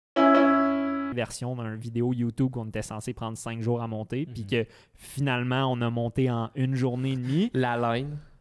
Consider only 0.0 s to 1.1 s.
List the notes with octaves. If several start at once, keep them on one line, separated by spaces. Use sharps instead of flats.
C#4 E4
C#4 E4